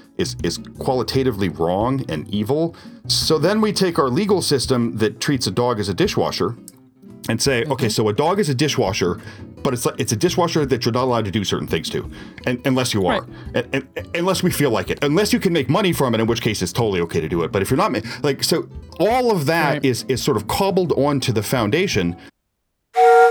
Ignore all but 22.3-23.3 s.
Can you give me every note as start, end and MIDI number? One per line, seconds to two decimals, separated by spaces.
22.96 23.26 70
22.96 23.25 78